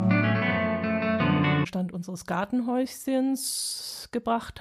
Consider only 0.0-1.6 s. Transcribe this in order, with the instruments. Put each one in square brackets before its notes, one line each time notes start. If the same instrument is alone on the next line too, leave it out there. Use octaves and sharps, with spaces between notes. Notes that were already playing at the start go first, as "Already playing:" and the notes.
Already playing: [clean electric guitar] A2 F#3
B3 D4
A3 C#4
A3
B3
F#2 F3 A3
A3
A3
F#2 D3 F3 B3
D4 F#4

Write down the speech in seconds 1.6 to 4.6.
Stand unseres Gartenhäuschens gebracht